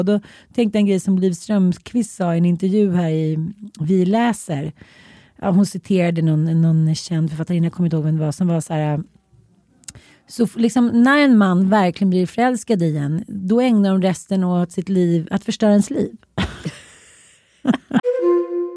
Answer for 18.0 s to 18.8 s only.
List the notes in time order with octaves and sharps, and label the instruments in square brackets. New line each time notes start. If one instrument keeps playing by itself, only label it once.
[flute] B4
C5
F4